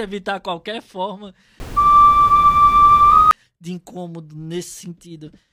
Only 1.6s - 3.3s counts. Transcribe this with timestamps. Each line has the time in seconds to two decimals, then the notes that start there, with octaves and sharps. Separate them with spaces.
1.77 D6
3.12 D#6